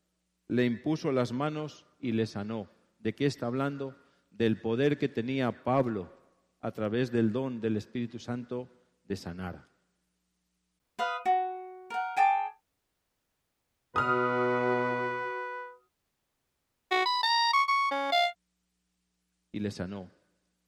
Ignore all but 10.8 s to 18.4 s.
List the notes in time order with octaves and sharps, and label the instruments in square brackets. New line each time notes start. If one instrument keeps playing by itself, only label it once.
[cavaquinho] B4 F5 D#6
F#4
A#4 F#5
G#4 G5 A5 D6
[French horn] B2 [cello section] F#4 [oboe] B4 [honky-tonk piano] D#6 F6
[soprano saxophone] F#4
B5
A#5
C#6
C#6
C#4
F5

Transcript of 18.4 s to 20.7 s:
Y le sanó.